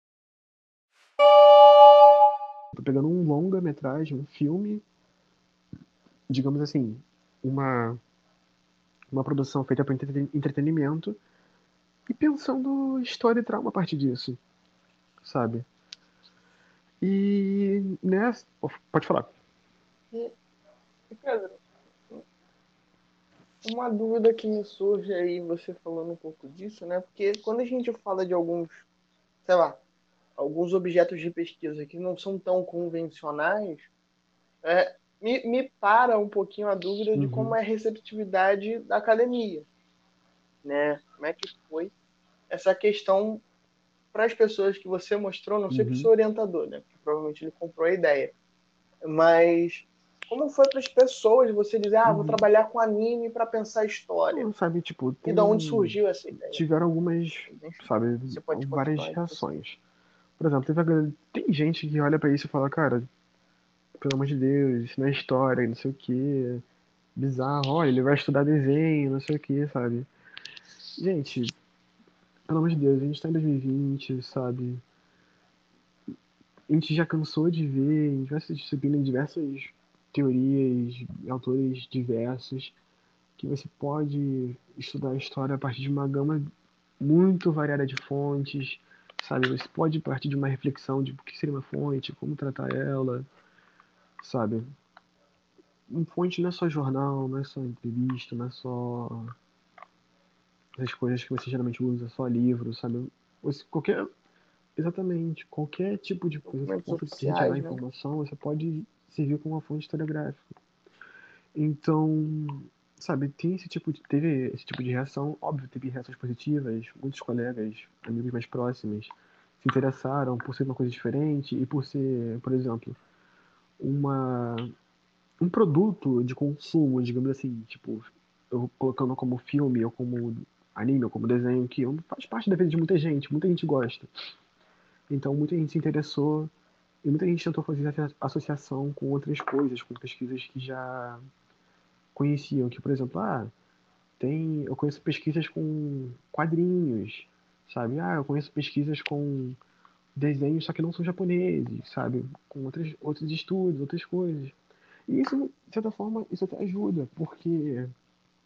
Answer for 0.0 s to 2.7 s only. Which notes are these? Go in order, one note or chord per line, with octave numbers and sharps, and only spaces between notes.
D5 G#5